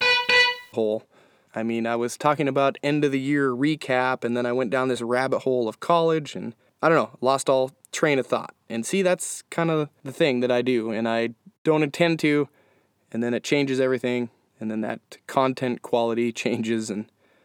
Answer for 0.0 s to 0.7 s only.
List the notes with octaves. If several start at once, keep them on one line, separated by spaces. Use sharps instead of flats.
B4
B4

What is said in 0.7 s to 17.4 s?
hole. I mean, I was talking about end of the year recap, and then I went down this rabbit hole of college, and I don't know, lost all train of thought. And see, that's kind of the thing that I do, and I don't intend to, and then it changes everything, and then that content quality changes, and